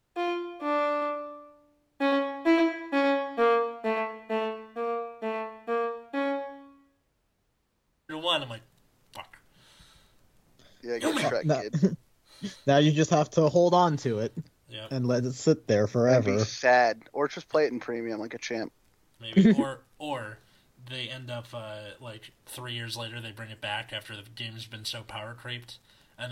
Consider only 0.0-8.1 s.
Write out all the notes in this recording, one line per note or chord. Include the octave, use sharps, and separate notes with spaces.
F4
D4
C#4
E4
C#4
A#3
A3
A3
A#3
A3
A#3
C#4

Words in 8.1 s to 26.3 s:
to one." I'm like, "Fuck." Yeah, get Oh, Shrek, No. kid. now you just have to hold on to it Yeah, and let it sit there forever. be sad. Or just play it in premium like a champ. maybe. or or they end up uh, like three years later they bring it back after the game's been so power creeped, and